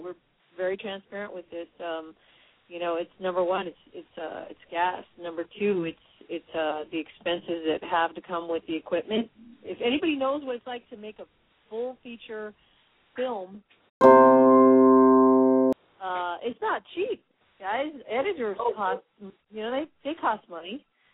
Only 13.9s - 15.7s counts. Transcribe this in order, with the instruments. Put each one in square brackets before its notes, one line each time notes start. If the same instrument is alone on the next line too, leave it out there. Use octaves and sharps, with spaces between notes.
[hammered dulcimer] C3 C5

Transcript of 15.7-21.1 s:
uh it's not cheap. Guys, editors cost you know, they they cost money.